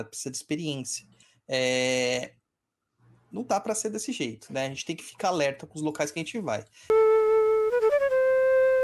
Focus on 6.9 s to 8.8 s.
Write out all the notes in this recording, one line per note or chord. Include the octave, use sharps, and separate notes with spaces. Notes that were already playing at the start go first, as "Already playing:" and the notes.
Already playing: A4
B4
A4
D5
C#5
C5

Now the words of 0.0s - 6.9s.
precisa de experiência. É, não dá para ser desse jeito, né? A gente tem que ficar alerta com os locais que a gente vai.